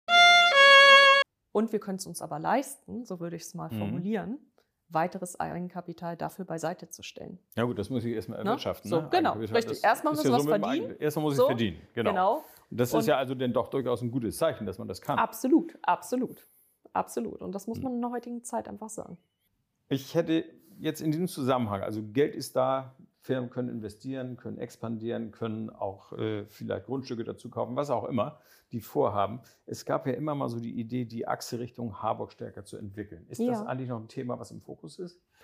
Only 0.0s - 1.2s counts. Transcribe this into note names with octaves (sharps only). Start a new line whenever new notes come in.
F5
C#5